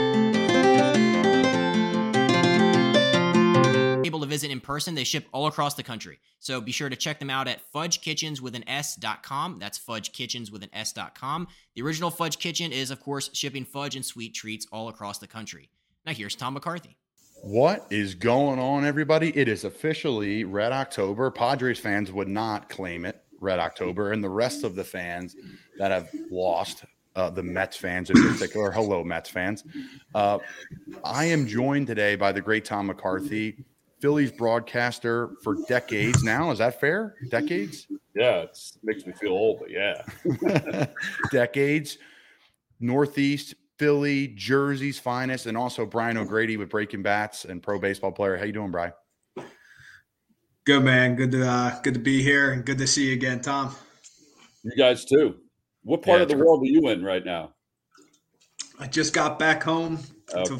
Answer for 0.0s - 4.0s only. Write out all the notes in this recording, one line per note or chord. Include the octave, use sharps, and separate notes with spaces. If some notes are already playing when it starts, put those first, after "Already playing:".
Already playing: C3 A4
A3
F2 G4
F4
C4
G4
C3 D4
A3 F4
F2
G4
C4
C5
F3 A4
A3
C3
C3 G4
F4
F3
F4
A3
G4
C3 F4
C3 D5
F3 F4
A3 F4
C3
G4
C3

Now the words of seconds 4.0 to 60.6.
able to visit in person, they ship all across the country. So be sure to check them out at fudgekitchens with an S.com. That's fudgekitchens with an S.com. The original Fudge Kitchen is, of course, shipping fudge and sweet treats all across the country. Now here's Tom McCarthy. What is going on, everybody? It is officially Red October. Padres fans would not claim it Red October, and the rest of the fans that have lost, uh, the Mets fans in particular, hello, Mets fans. Uh, I am joined today by the great Tom McCarthy, Phillies broadcaster for decades now. Is that fair? Decades? Yeah, it makes me feel old, but yeah. decades. Northeast Philly, Jersey's finest, and also Brian O'Grady with Breaking Bats and pro baseball player. How you doing, Brian? Good man. Good to uh, good to be here and good to see you again, Tom. You guys too. What part yeah, of the great. world are you in right now? I just got back home okay. to